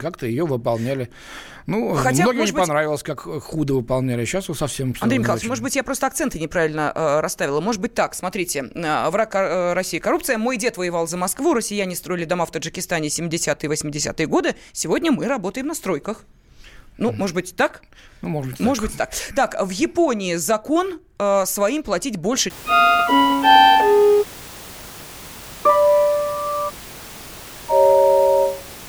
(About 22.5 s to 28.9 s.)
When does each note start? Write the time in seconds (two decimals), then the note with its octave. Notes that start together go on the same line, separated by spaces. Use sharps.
22.67 F5 D#6
23.08 C#4 B5
23.43 G5 A5
23.82 G#4
25.65 D5 B5
27.68 G4 C#5 D#5 A#5